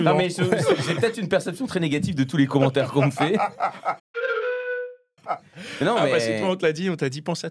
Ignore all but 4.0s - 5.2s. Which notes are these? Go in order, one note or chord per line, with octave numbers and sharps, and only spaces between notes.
A#4
C5
A#4
A4
B4